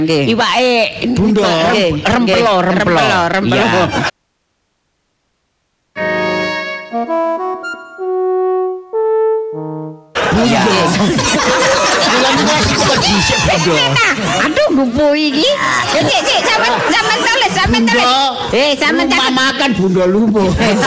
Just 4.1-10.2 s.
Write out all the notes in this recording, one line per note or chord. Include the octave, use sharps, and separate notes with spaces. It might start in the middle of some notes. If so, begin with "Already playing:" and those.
D#2 G#2 F#3 D#4 C#5 D#5
A#3
E4
F#4
F6
F#4
A4
D#3